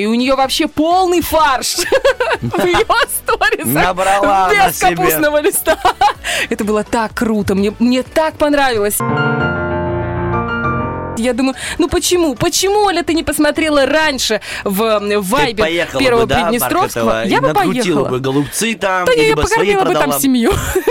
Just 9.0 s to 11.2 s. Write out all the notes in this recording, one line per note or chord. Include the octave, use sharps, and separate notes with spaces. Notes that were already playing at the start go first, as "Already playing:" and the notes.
Already playing: C3 A#3 C6
D3
F6
A#3
F2 F6
F2
F2
A#1
F3
A#1
A#3 D6
A#3 F6
F1 D6
C3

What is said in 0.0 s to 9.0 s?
И у нее вообще полный фарш в ее сторисах. Без капустного листа. Это было так круто. Мне, так понравилось.